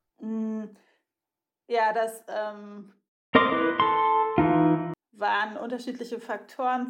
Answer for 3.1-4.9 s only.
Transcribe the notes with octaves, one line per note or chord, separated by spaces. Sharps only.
C4 A#4 D#5 C6 D6
E4 B4
A4 C6
E3 D#4 F4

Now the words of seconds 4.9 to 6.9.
waren unterschiedliche Faktoren.